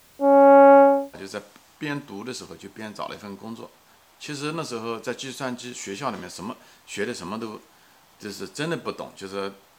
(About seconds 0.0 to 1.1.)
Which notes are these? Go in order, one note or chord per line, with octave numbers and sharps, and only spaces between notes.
C#4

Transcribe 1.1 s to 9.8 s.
就在边读的时候，就边找了一份工作。其实那时候在计算机学校里面，什么学的什么都，就是真的不懂，就是